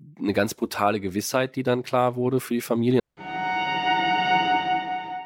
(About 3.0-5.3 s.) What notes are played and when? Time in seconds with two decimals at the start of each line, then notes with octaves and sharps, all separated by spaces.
3.22 F#5 A#5